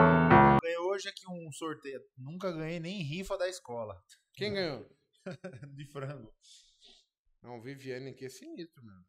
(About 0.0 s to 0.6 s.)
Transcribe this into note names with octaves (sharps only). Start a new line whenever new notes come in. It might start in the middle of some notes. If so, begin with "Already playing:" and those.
Already playing: E2 A4 C#5
C#2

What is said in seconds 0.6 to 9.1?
Ganhou hoje aqui um sorteio. Nunca ganhei nem rifa da escola. Quem ganhou? De frango. Não, Viviane aqui é sinistro, mano.